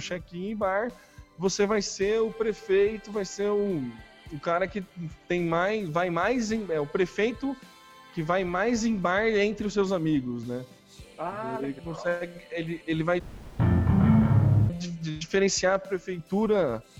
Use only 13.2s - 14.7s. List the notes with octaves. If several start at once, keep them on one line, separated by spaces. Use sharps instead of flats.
A#1 F2 A2 F3
E1 G3
E2 A2 C#3 A3
B1 G#2 C#3